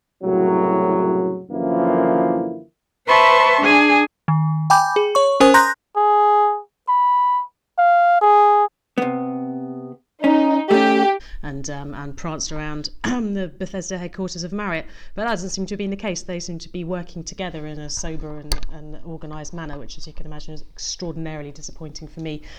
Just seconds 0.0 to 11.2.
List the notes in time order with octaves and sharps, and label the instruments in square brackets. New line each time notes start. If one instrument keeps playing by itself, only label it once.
[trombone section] C2 F#2 A2 C#3 F#3
F#2 D3 E3 F3 A#3 E4
[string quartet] B4 C5 E5 A5 C6 C#6
D4 G#4 G#5
[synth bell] D#3
G5 G#5 B5 D6 G6
G#4
C#5 C#6
C#4 A#4 C5 G#5 D#6
A#5 C6 F#6 G6 A#6
[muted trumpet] G#4
B5
F5
G#4
[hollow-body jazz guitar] C3 B3
[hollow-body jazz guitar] C#4 [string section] D#4
[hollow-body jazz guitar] A3 C#4 [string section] G4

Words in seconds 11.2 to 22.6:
and, um, and pranced around the Bethesda headquarters of Marriott. But that doesn't seem to have been the case. They seem to be working together in a sober and, and organised manner, which, as you can imagine, is extraordinarily disappointing disappointing for me,